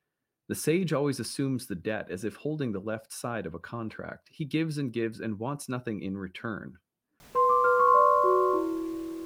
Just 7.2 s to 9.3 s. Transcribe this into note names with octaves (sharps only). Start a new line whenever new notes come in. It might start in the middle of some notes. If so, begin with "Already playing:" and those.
B4 C6
D6
B4 F6
C#6
C6
D5 C#6
F#4
E4